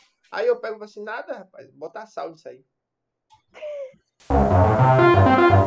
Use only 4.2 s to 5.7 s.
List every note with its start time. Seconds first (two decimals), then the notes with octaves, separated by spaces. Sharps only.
4.30 C#2
4.50 F#2
4.64 A2
4.79 C3
4.99 F4
5.14 G2
5.26 C4
5.38 F4
5.50 G2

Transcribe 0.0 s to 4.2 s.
Aí eu pego e falo assim, nada, rapaz, botar sal nisso aí.